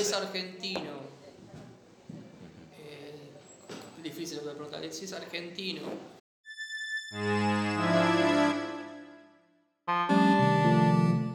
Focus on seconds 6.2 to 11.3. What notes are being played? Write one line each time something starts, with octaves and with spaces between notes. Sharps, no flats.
A6
G#2 G#3 G#4 E7
F3 D4 E4 E5 G#6
F3
F3 G3 A3 C#4 D4
C3 D#3
F3 A3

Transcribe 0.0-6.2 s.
Si es argentino, eh, difícil que preguntar, si es argentino